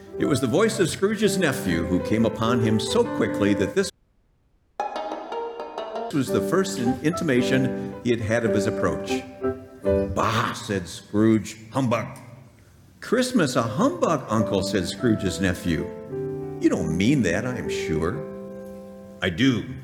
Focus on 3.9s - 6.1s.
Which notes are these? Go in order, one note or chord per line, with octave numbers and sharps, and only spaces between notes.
G#5
D#4
E3
A#4
D#4
A3
A#3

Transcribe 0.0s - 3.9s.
It was the voice of Scrooge's nephew who came upon him so quickly that this